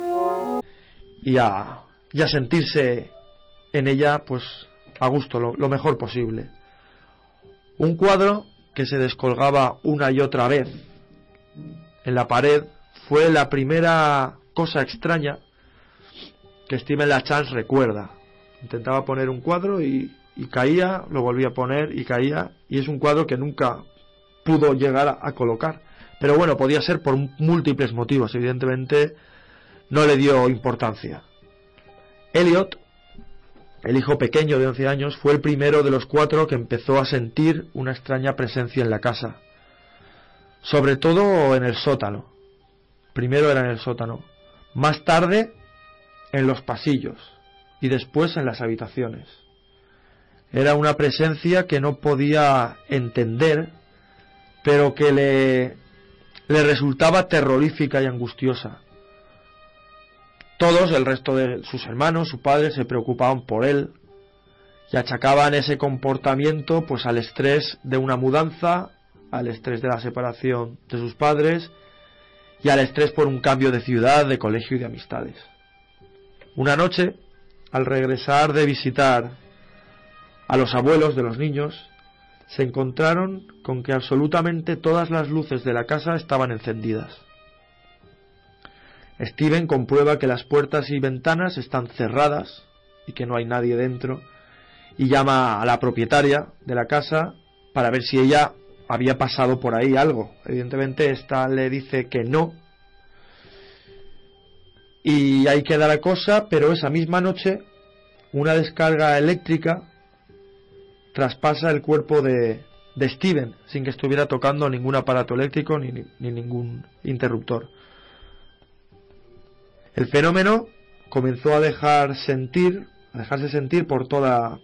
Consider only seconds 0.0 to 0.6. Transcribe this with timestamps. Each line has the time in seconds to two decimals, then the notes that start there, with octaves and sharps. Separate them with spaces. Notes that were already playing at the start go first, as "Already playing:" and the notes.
Already playing: F4
0.09 F#3
0.24 G#4
0.39 B3